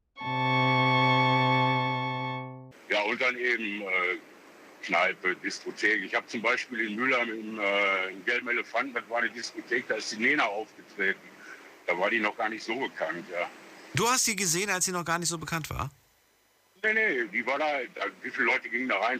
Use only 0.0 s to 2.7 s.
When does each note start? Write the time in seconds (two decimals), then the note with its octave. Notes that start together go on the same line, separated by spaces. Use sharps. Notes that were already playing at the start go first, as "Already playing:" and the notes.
0.21 C3 A5 C#6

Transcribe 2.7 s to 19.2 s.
Ja, und dann eben äh, Kneipe, Diskothek. Ich habe zum Beispiel in Mülheim im, äh, im Gelben Elefanten, das war eine Diskothek, da ist die Nena aufgetreten. Da war die noch gar nicht so bekannt, ja. Du hast sie gesehen, als sie noch gar nicht so bekannt war? Nee, nee, die war da, da wie viele Leute gingen da rein?